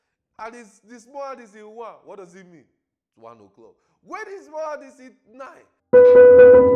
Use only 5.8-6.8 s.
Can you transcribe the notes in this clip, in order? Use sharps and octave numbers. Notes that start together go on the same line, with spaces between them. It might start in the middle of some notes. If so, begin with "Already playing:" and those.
B4
B4
B4
B4